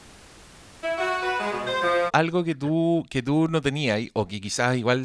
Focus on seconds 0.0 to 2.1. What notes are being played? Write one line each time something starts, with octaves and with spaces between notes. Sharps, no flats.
E4
F#4
B4
G#3
B2
C5
F3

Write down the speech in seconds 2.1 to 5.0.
algo que tú, que tú no tenías, o que quizás igual